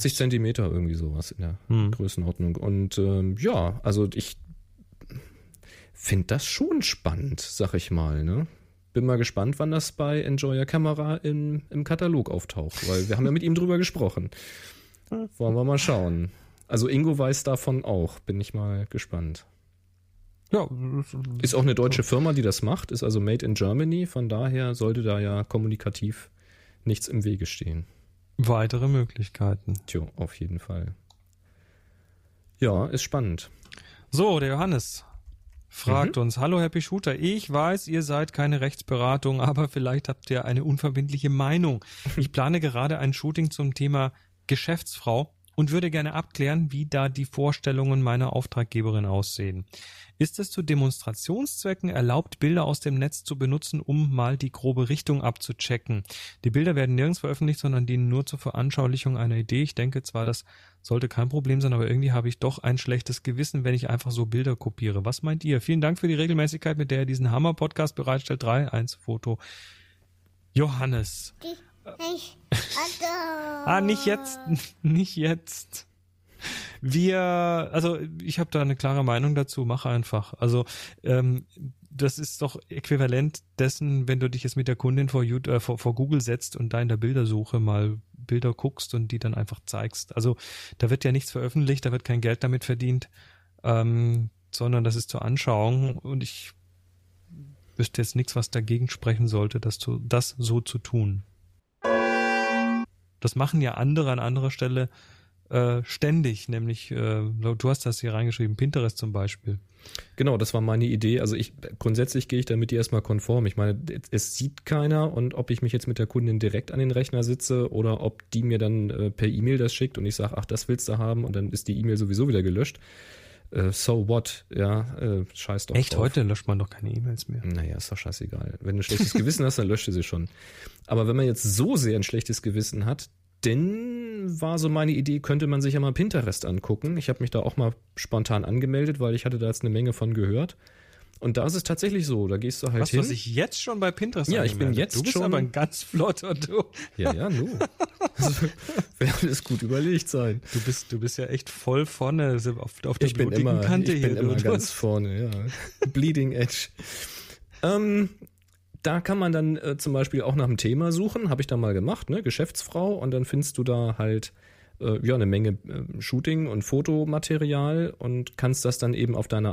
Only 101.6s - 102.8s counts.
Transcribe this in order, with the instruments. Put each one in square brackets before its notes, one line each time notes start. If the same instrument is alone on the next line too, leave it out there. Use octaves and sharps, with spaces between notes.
[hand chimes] A#3 F4 A4 [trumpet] G4 [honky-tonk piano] B4 C#5
[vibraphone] A#3 [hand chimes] C#6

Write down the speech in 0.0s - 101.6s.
80 Zentimeter irgendwie sowas in der Hm. Größenordnung. Und ähm, ja, also ich finde das schon spannend, sag ich mal. Ne? Bin mal gespannt, wann das bei Enjoy Your Camera im, im Katalog auftaucht, weil wir haben ja mit ihm drüber gesprochen. Wollen wir mal schauen. Also Ingo weiß davon auch, bin ich mal gespannt. Ja, Ist auch eine deutsche Firma, die das macht, ist also made in Germany, von daher sollte da ja kommunikativ nichts im Wege stehen. weitere Möglichkeiten. Tja, auf jeden Fall. Ja, ist spannend. So, der Johannes fragt uns, hallo Happy Shooter, ich weiß, ihr seid keine Rechtsberatung, aber vielleicht habt ihr eine unverbindliche Meinung. Ich plane gerade ein Shooting zum Thema Geschäftsfrau und würde gerne abklären, wie da die Vorstellungen meiner Auftraggeberin aussehen. Ist es zu Demonstrationszwecken erlaubt, Bilder aus dem Netz zu benutzen, um mal die grobe Richtung abzuchecken? Die Bilder werden nirgends veröffentlicht, sondern dienen nur zur Veranschaulichung einer Idee. Ich denke zwar, das sollte kein Problem sein, aber irgendwie habe ich doch ein schlechtes Gewissen, wenn ich einfach so Bilder kopiere. Was meint ihr? Vielen Dank für die Regelmäßigkeit, mit der ihr diesen Hammer-Podcast bereitstellt. 3, 1, Foto. Johannes. Ich, Ah, nicht jetzt, nicht jetzt. Wir, also ich habe da eine klare Meinung dazu, mach einfach. Also ähm, das ist doch äquivalent dessen, wenn du dich jetzt mit der Kundin vor, YouTube, äh, vor, vor Google setzt und da in der Bildersuche mal Bilder guckst und die dann einfach zeigst. Also da wird ja nichts veröffentlicht, da wird kein Geld damit verdient, ähm, sondern das ist zur Anschauung und ich wüsste jetzt nichts, was dagegen sprechen sollte, das, zu, das so zu tun.